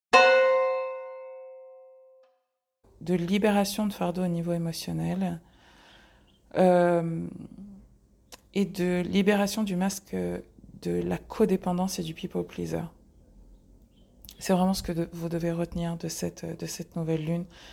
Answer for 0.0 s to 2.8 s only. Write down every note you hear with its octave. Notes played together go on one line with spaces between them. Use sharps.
C5 F#5 A#5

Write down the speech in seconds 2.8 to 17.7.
de, libération de fardeau au niveau émotionnel euh, et de libération du masque de la codépendance et du people pleaser. C'est vraiment ce que vous devez retenir de cette, de cette nouvelle lune.